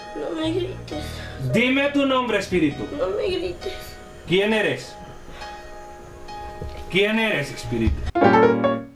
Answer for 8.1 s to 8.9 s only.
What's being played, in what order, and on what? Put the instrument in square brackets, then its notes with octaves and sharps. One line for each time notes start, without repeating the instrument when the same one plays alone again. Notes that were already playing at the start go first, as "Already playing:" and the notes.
[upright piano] F4
A#2 G3 A#3 C#4 G4
A4
A#4
C#5